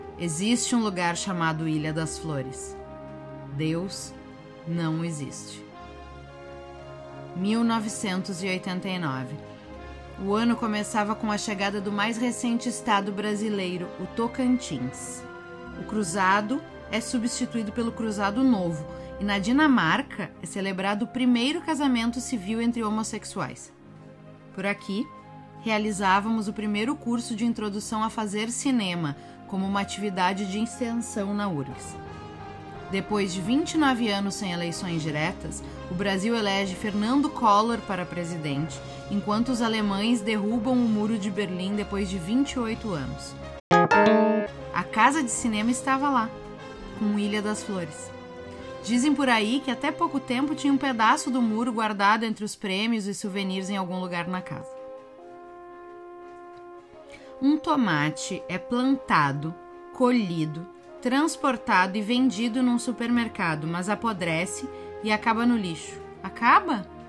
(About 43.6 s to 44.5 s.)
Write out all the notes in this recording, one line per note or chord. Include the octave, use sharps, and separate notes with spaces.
F3 G#4 G#5
G#3 D#4 A#4 A5
A3